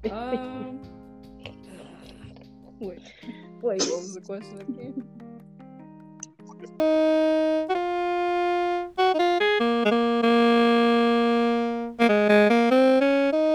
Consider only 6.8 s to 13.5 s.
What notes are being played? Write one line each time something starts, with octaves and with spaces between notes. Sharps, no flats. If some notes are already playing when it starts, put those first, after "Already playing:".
Already playing: D#4
F#4
F4
F#4
D#4
F4
G#4
A#3
G#3
A#3
A#3
A#3
G#3
G#3
A#3
C4
C#4
D#4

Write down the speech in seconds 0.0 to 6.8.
um. Wait. Wait. What was the question again?